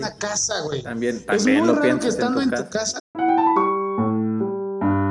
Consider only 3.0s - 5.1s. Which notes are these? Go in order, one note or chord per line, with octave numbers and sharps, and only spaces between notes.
E4 F#5
G5
A5
B5
G3 C#6
A2
G3
G2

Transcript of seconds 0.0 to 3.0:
una casa, güey. También, Es muy lo raro que estando en en tu casa.